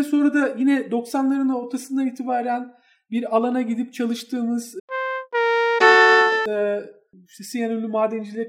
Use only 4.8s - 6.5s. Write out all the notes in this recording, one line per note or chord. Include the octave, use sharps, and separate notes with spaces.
C5
A#4
F#4 A4